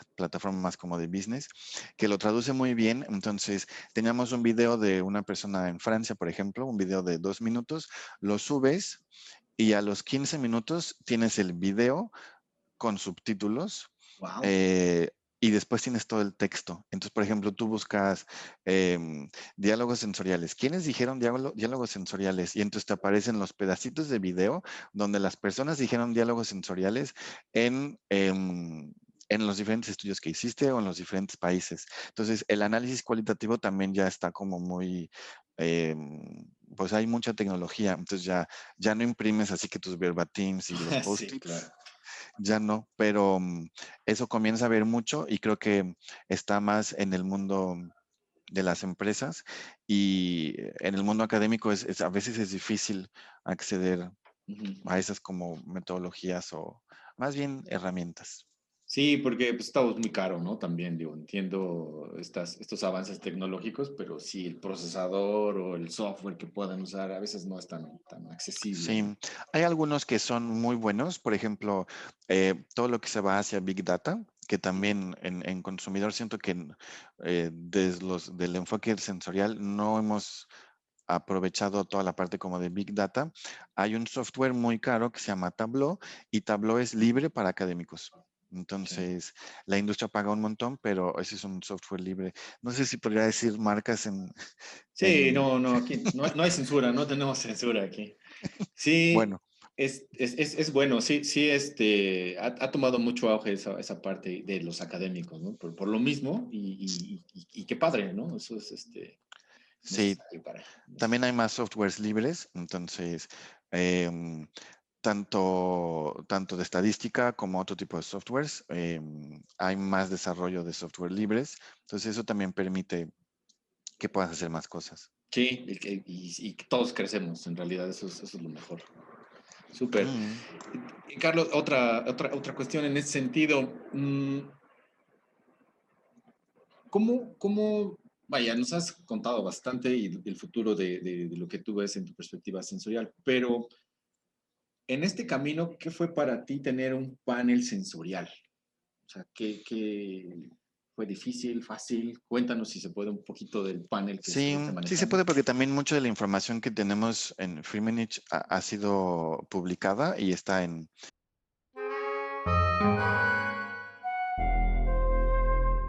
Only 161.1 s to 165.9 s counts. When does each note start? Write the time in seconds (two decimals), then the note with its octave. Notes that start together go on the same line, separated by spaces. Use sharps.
161.76 C4 G#4
161.89 C#4
162.46 F2 D#5 E6
162.80 G#2 G#3 G5
162.96 A#3 C#4 B4 F#6
164.03 F#5
164.38 E1 F5
164.85 C5